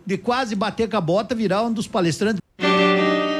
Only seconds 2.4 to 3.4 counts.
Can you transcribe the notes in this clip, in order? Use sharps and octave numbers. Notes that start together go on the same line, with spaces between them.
F#3 D4 G4
D#4